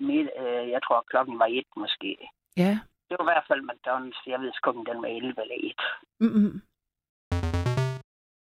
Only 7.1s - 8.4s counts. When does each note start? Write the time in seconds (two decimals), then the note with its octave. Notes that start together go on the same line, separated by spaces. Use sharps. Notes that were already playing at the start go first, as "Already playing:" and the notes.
7.32 F2
7.43 E2
7.54 F2
7.66 B2
7.77 C3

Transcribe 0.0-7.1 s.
med, øh, jeg tror klokken var et måske. Ja. Det var i hvert fald McDonald's. Jeg ved sgu ikke, den var 11 eller 1. Mm-mm.